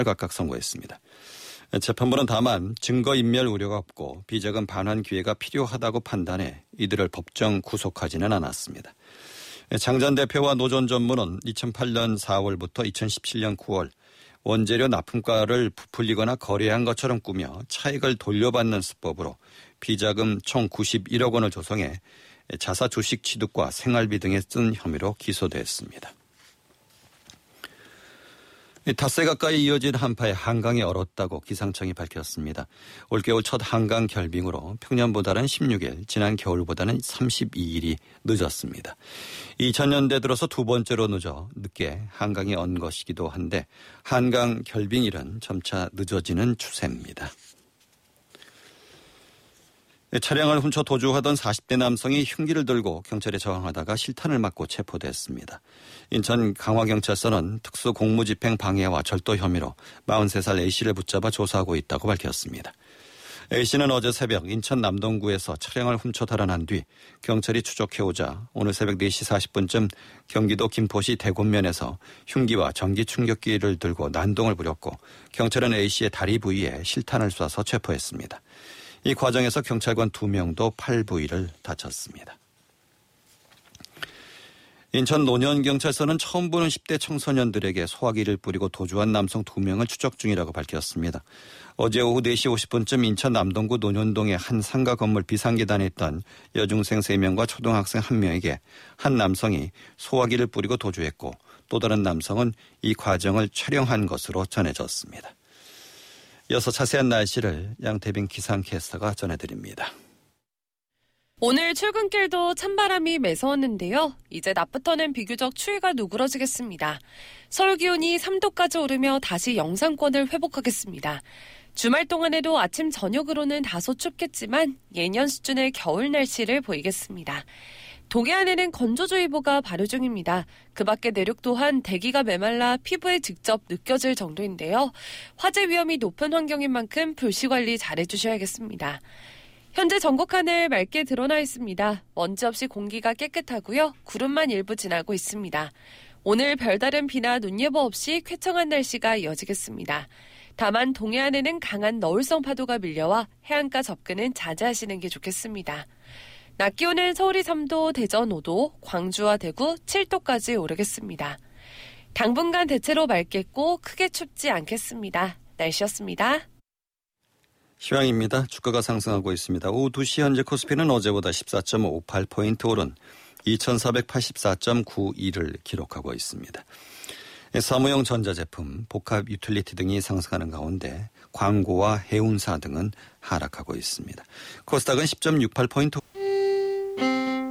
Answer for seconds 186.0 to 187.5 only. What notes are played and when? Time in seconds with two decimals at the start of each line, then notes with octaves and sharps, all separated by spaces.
186.18 G4
186.98 C4